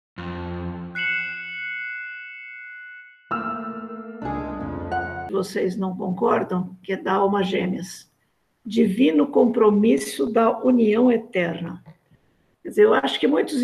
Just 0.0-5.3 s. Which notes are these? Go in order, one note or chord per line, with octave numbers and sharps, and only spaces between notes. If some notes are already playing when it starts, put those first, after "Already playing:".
F2
F#6 C7 C#7 E7 F#7
A3 A#3 E6 F6
C#2 G#3 D4 G#4
F2 C#3
F#5